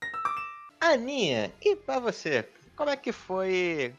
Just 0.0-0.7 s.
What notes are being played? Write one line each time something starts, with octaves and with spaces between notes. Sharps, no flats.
A#6
E6
D6
E7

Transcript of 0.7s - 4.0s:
Aninha, e para você? Como é que foi?